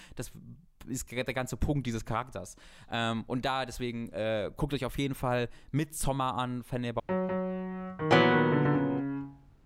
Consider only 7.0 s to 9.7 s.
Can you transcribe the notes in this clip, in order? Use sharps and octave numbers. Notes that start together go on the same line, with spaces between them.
F#3
F#3
D#3
A#2 E3 F#3 B3
D#3
D3
D3
C#3